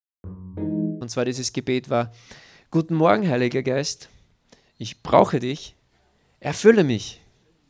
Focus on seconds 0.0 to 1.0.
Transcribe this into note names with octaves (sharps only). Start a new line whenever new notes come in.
F#2
E3 G#3 D#4